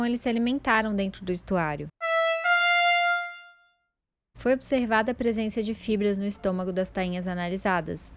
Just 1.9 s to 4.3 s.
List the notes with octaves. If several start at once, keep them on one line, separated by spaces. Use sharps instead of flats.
E5
F5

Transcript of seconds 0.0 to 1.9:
eles se alimentaram dentro do estuário.